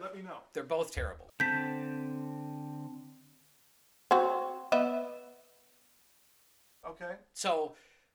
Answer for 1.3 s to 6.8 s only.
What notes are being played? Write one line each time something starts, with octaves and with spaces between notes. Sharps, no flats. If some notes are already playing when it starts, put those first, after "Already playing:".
D3 C4 A5 G6 B6
C4 F#4
B3 D#5 E5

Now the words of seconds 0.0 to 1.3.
Let me know. They're both terrible.